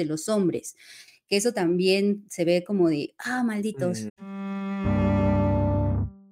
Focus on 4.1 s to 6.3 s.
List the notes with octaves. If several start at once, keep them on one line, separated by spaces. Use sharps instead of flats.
G3
C#2 G2 A#3 D4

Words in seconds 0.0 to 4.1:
de los hombres, que eso también se ve como de, ah, malditos, Mm.